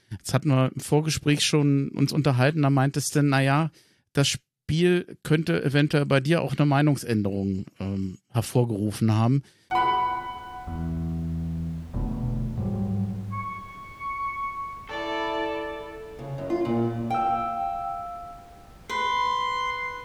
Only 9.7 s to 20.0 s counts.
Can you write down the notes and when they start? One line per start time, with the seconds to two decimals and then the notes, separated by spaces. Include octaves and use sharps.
9.71 F#5 B5
10.67 E2
11.93 E1 D2 B2 A3
12.57 G#2 F#3 G3
13.33 C#6
14.89 E4 A4 D5
16.19 C#3
16.38 F#2
16.50 F4
16.65 A#2
17.10 F5 G5 E6
18.89 B4 C6